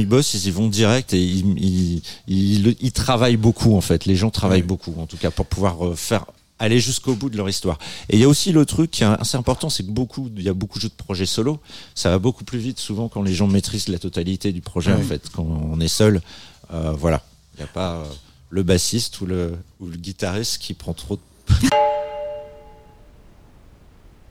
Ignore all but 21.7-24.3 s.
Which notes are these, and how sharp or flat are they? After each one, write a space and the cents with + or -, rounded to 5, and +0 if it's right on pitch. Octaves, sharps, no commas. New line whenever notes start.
A4 +0 D5 +10 G#5 +20